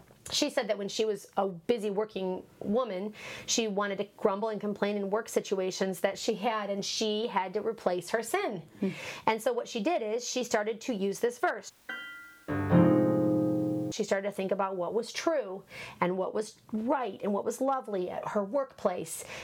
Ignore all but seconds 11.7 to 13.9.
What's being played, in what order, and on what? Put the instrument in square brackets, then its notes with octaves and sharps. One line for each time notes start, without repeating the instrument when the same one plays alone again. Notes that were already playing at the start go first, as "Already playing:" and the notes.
[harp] F6 G6 B6
D2 G2
A2 C3 F3 G#3 C4 D#4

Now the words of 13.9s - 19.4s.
She started to think about what was true and what was right and what was lovely at her workplace,